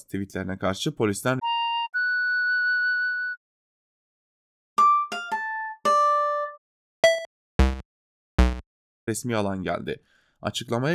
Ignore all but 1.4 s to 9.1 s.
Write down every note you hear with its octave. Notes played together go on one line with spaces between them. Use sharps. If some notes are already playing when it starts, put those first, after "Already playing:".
A#5
F#6
D6
F5
A5
D5
E5
C2
B1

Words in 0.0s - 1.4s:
tweetlerine karşı polisten